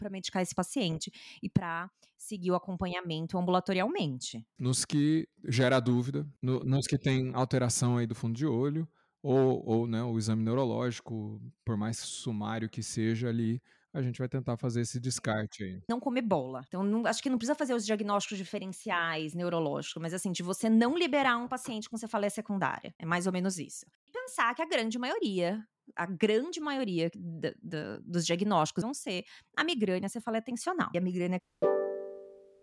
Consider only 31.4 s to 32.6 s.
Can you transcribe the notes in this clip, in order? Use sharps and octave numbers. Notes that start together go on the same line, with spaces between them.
G4 A4 B4 D5